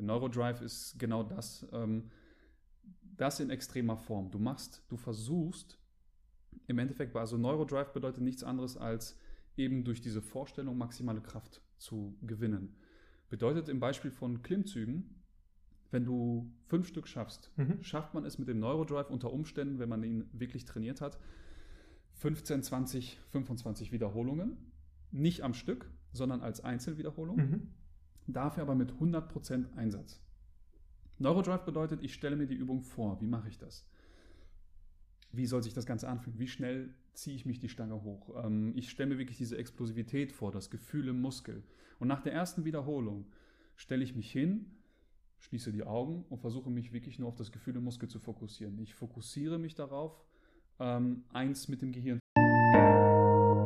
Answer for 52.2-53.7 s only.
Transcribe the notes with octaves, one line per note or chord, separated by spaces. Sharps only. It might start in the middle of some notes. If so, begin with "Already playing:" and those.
A#2 D4 A5
G#2 A#4